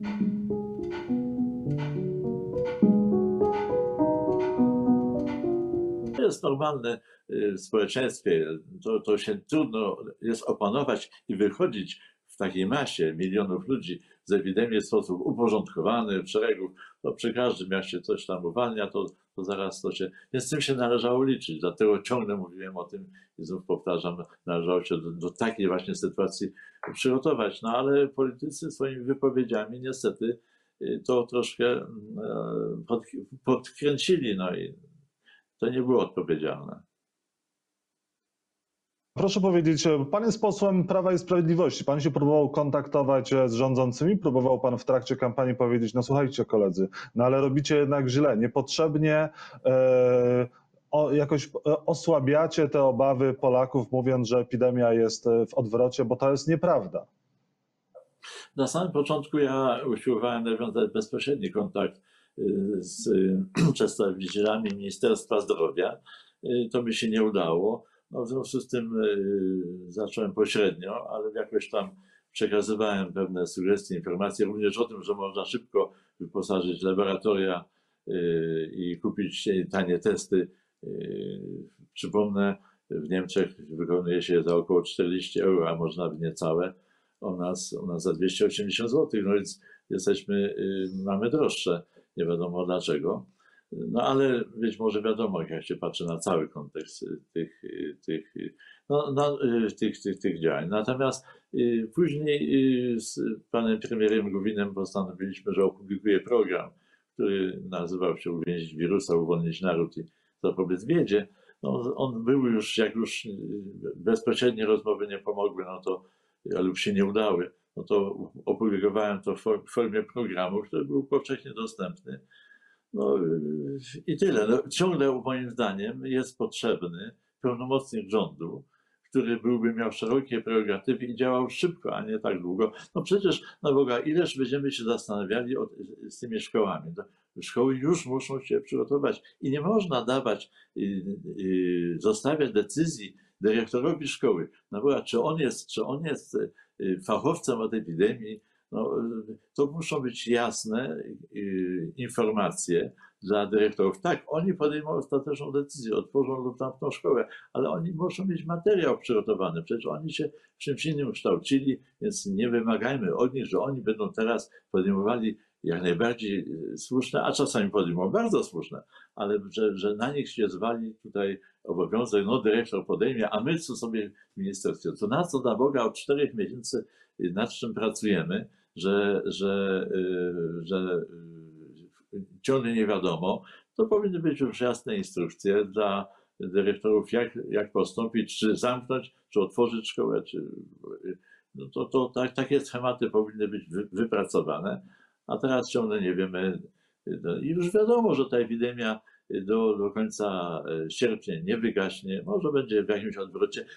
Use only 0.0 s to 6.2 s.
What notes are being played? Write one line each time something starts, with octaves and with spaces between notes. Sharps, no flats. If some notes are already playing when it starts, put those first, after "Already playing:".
Already playing: G#3
G#3
G#4
F4
B3
B3
D3
F#3
A#3
B4
G#3
F#4
G#4
B4
D#4
F#4
B3
B3
D4
F4
F4
A#3